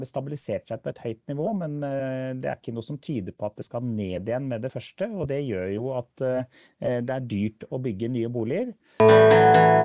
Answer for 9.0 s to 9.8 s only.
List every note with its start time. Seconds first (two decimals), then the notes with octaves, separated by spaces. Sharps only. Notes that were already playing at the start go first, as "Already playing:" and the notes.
Already playing: A2 A3
9.08 E3 G3
9.30 E3 F#3
9.54 E3